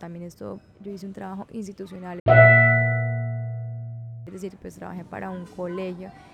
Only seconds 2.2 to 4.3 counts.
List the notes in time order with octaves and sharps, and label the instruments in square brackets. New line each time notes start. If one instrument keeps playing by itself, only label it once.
[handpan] A#2 E5 F#5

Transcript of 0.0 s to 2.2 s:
también esto, yo hice un trabajo institucional,